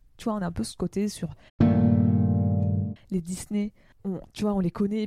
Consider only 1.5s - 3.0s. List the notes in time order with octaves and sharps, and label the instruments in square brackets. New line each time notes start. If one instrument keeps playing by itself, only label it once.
[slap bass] G2 D#3 A3 [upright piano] A#2